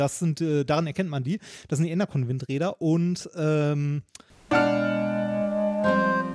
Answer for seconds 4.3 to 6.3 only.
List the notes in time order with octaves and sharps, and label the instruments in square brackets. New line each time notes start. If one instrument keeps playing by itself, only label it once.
[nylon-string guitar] B2 F5 [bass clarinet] G#3 [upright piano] D4 F#5 F6
[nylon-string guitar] F3 G3 C4 [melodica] C5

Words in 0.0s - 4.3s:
Das sind, äh, daran erkennt man die. Das sind die Enercon-Windräder. Und ähm,